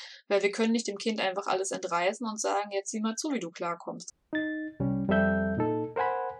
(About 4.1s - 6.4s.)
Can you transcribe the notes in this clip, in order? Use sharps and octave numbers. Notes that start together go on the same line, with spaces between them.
D#4 A6
C2 G3 C#4
F2 G3 C4 A4 E5 G6
A#2 D#4 A4
A#4 C5 F#5 G#5 B5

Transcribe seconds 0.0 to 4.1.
weil wir können nicht dem Kind einfach alles entreißen und sagen, jetzt sieh mal zu, wie du klarkommst.